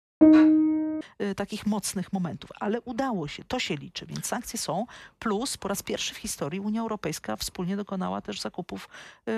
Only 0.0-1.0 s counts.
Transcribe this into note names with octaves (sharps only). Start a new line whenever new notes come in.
D#4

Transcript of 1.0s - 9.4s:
y, takich mocnych momentów, ale udało się, to się liczy, więc sankcje są, plus po raz pierwszy w historii Unia Europejska wspólnie dokonała też zakupów